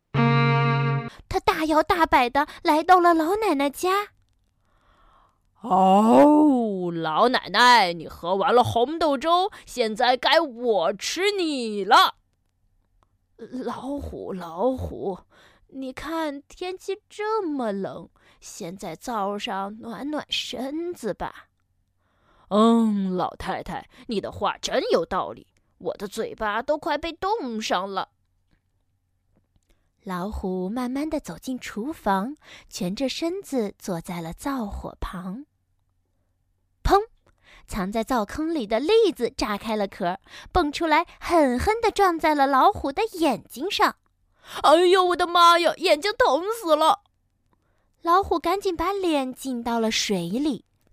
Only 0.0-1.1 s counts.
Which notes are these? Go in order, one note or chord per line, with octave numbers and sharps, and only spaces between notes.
C#3 A#3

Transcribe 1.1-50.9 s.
它大摇大摆的来到了老奶奶家。哦，老奶奶，你喝完了红豆粥，现在该我吃你了。老虎，老虎，你看天气这么冷，先在灶上暖暖身子吧。嗯，老太太，你的话真有道理，我的嘴巴都快被冻上了。老虎慢慢的走进厨房，蜷着身子坐在了灶火旁。藏在灶坑里的栗子炸开了壳，蹦出来，狠狠地撞在了老虎的眼睛上。哎呦，我的妈呀，眼睛疼死了！老虎赶紧把脸浸到了水里。